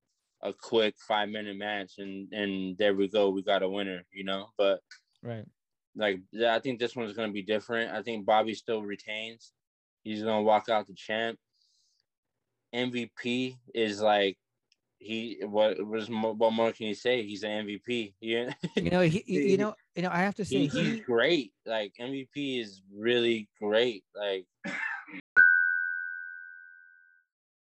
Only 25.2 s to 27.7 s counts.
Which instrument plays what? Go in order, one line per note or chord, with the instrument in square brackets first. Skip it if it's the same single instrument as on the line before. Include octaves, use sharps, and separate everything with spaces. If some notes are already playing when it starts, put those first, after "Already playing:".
[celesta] F#6 G6